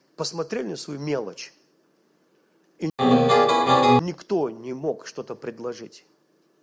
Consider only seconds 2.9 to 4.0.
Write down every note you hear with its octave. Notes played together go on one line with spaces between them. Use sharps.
B1 E2 C3
D#2 D#3
A#3 D4 F4 G4 G#4
C#4 E4 B4
C3 E3 C#4 D4
B2 G#4 G#5 D#6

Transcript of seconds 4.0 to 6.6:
никто не мог что-то предложить.